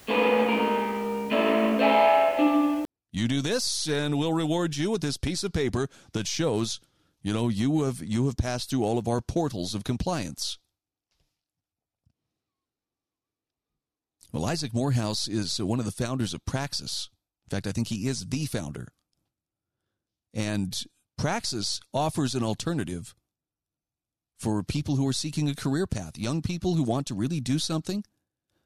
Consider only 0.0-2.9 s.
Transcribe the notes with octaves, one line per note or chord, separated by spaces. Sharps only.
A3 A#3 C#4 B4
C#2 A#4
A3 C#4 E4 A4 D5
C5 D5 E5 G5 G#5
D4